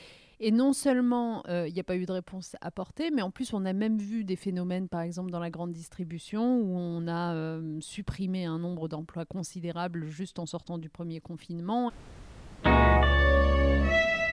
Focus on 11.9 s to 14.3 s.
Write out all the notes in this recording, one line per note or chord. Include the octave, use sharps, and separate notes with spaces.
C#2 A#2 E3 G#3 D#4 F#4
C#5 D5
E5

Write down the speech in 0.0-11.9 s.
Et non seulement euh, il n'y a pas eu de réponse apportée, mais en plus on a même vu des phénomènes, par exemple dans la grande distribution, où on a euh, supprimé un nombre d'emplois considérable juste en sortant du premier confinement.